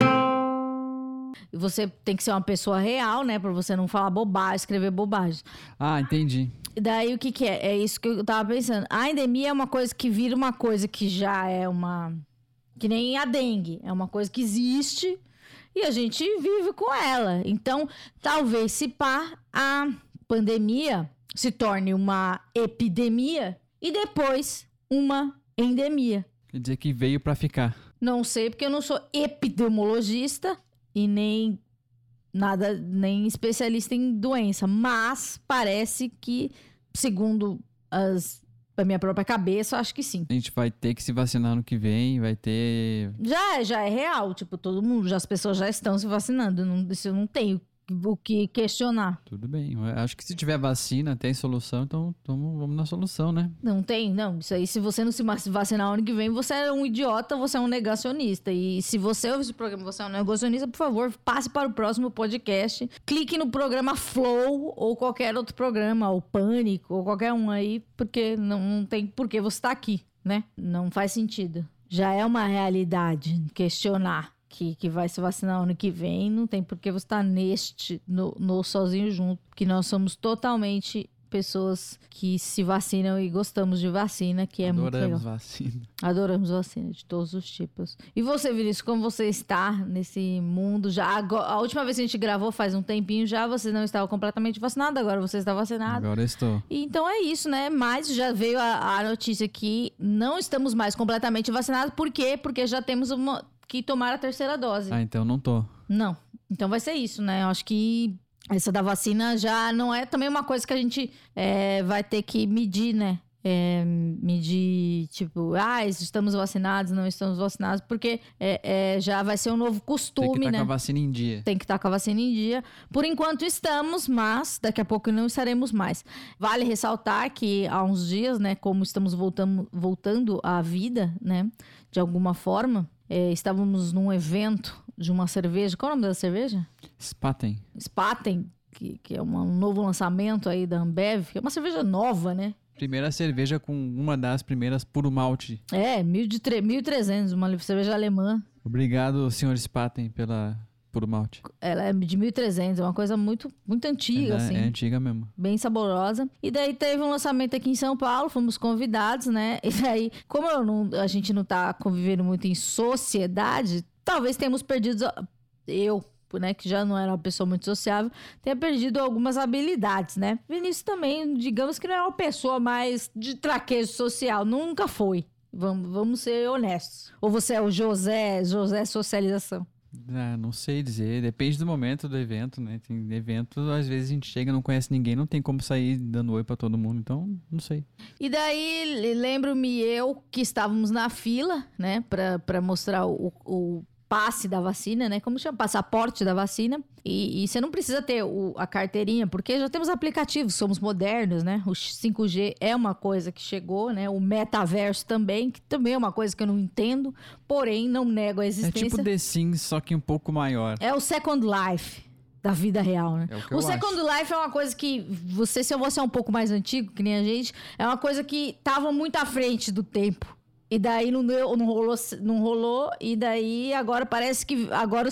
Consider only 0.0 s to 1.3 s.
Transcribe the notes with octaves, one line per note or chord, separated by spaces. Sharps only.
C4